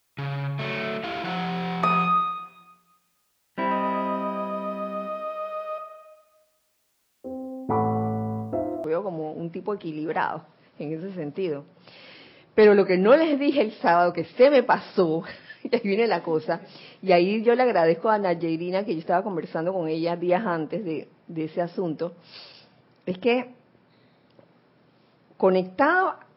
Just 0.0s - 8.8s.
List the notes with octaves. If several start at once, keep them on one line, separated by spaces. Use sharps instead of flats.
C#3
F#3 A3
E4 G4 F5
F3 G4 F#5
D#6
G3 C4 E4
D#5
C4
A1 A4 F#5 B5 C#6 D6
D#4 F4 C5 E5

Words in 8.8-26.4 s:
veo como un tipo equilibrado en ese sentido. Pero lo que no les dije el sábado, que se me pasó, y ahí viene la cosa, y ahí yo le agradezco a Nayerina, que yo estaba conversando con ella días antes de, ese asunto, es que conectado